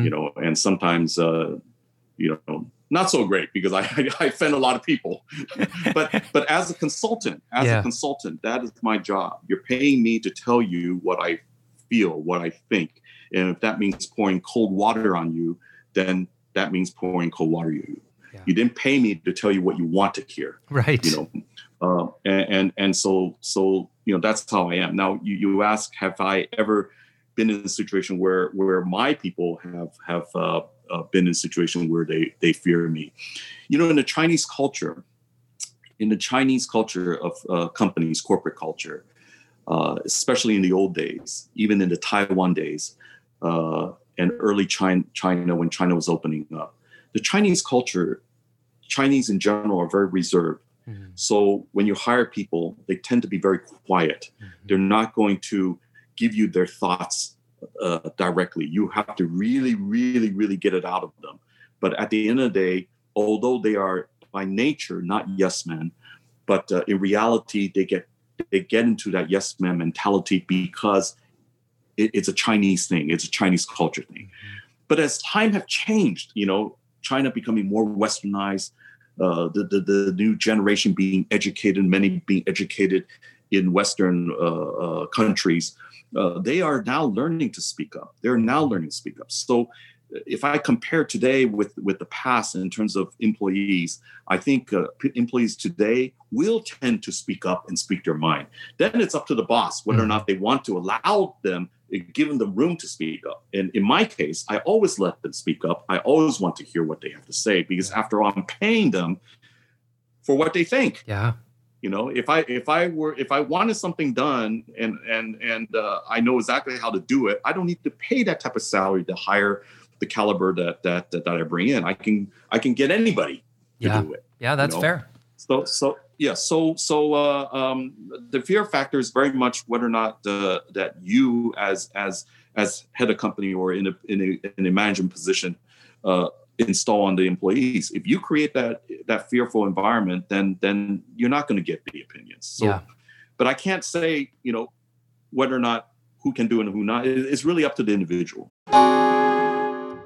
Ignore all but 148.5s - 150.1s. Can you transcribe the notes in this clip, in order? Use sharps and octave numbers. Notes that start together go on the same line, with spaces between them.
C4 D4 F#4 G#4 G#5